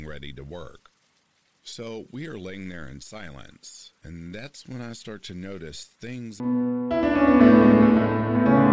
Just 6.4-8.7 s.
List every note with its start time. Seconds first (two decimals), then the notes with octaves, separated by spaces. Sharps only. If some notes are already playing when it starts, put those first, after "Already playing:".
Already playing: B2 B3
6.91 E4
7.03 D4
7.15 C#4
7.27 B3
7.40 A2 A3
7.61 G#3
7.82 A2 A3
7.96 A2 A3
8.26 B3
8.35 A2 A3
8.45 C#3 C#4
8.56 D3 D4